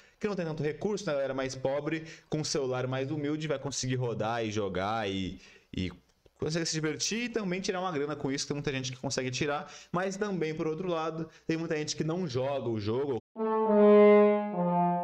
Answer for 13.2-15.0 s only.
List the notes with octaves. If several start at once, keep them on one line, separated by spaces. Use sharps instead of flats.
A3
G#3
F3